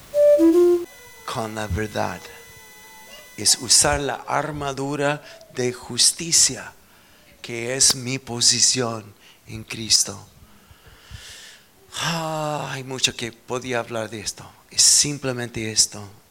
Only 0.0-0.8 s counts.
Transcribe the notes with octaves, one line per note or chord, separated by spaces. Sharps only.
D5
E4
F4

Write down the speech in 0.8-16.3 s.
con la verdad. Es usar la armadura de justicia, que es mi posición en Cristo. Hay mucho que podía hablar de esto es simplemente esto,